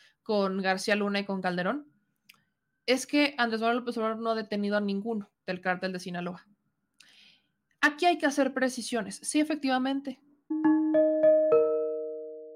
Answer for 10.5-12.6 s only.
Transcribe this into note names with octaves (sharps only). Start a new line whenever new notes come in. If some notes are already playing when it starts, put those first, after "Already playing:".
Already playing: D#4
D#4
D#5
D#5
A#4